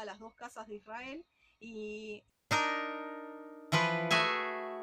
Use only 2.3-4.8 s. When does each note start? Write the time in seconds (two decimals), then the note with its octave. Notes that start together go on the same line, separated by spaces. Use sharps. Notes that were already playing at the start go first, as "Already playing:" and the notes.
2.51 D4 D#4 A#4
3.72 E3 F3 F4 B4
4.11 A3 F#4 G#4 E5 G#5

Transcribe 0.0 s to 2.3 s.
de las dos casas de Israel y,